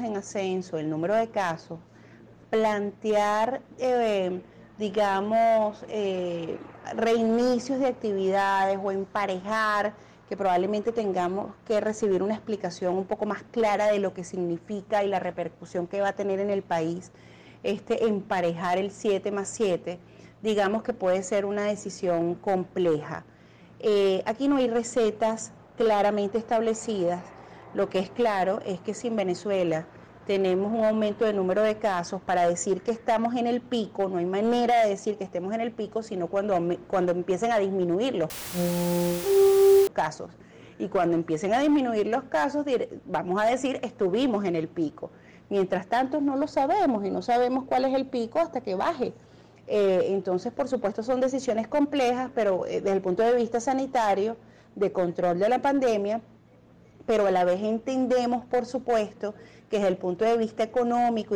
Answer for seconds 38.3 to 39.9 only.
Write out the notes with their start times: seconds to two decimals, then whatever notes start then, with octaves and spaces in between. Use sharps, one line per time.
38.55 F3
39.25 G4